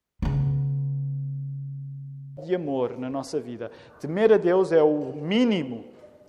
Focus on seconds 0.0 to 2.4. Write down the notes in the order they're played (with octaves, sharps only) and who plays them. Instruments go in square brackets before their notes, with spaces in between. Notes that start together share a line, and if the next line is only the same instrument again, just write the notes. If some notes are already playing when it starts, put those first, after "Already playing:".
[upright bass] C#3 B3